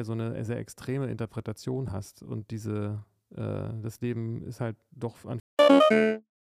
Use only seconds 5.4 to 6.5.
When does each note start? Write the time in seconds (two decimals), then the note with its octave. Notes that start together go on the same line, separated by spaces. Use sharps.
5.59 D5
5.70 C#4
5.80 D#5
5.90 A3